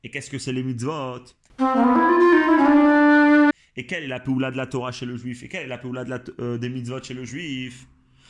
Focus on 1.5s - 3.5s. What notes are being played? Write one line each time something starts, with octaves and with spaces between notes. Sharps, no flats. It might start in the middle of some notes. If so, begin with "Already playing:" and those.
C4
A#3
B3
E4
F4
F4
D#4
E4
C#4
D4